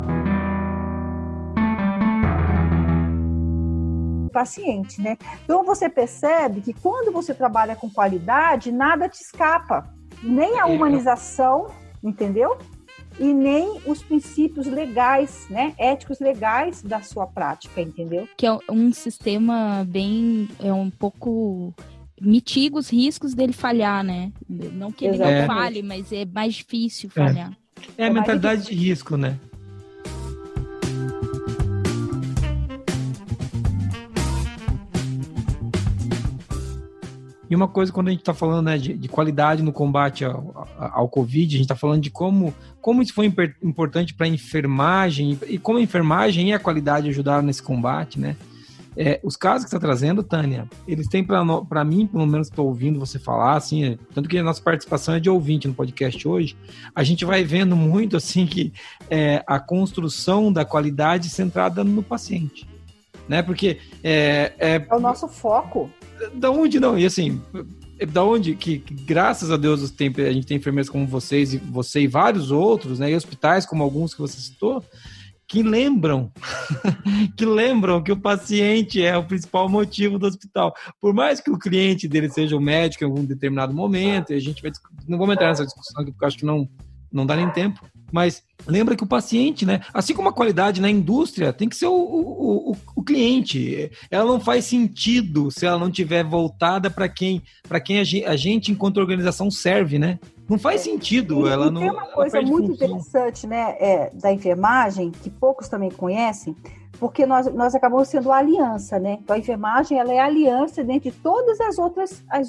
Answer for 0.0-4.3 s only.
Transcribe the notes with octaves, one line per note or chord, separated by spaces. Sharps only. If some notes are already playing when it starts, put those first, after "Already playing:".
Already playing: E2 B2
E3
G3
A3
G3
A3
E2 D3
D3
G3
E3
E3
E3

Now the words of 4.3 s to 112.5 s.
paciente, né? Então, você percebe que quando você trabalha com qualidade, nada te escapa, nem a é. humanização, entendeu? E nem os princípios legais, né, éticos legais da sua prática, entendeu? Que é um sistema bem, é um pouco mitiga os riscos dele falhar, né? Não que ele Exatamente. não falhe, mas é mais difícil falhar. É. É a mentalidade de risco, né? E uma coisa, quando a gente está falando né, de, de, qualidade no combate ao, ao, Covid, a gente está falando de como, como isso foi importante para a enfermagem e como a enfermagem e a qualidade ajudaram nesse combate, né? É, os casos que você está trazendo, Tânia, eles têm para mim, pelo menos estou ouvindo você falar, assim, é, tanto que a nossa participação é de ouvinte no podcast hoje, a gente vai vendo muito assim que é, a construção da qualidade centrada no paciente, né? Porque é, é, é o nosso foco. Da onde não? E assim, da onde que, que, graças a Deus tem, a gente tem enfermeiros como vocês e você e vários outros, né? E hospitais como alguns que você citou, que lembram que lembram que o paciente é o principal motivo do hospital. Por mais que o cliente dele seja o médico em algum determinado momento, e a gente vai não vamos entrar nessa discussão porque acho que não não dá nem tempo, mas lembra que o paciente, né, assim como a qualidade na indústria, tem que ser o, o, o, o cliente. Ela não faz sentido se ela não tiver voltada para quem, para quem a gente, a gente, enquanto organização, serve, né? Não faz sentido. E, ela e não. Tem uma coisa muito função. interessante, né, é, da enfermagem que poucos também conhecem, porque nós, nós acabamos sendo aliança, né? Então, a enfermagem ela é aliança dentre todas as outras, as